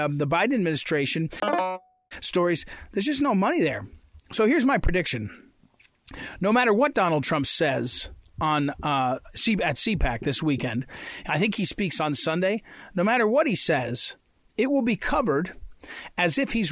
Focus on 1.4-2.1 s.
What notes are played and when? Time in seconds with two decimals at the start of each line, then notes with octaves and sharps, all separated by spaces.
1.42 G#3
1.48 D4
1.53 F4
1.58 F#3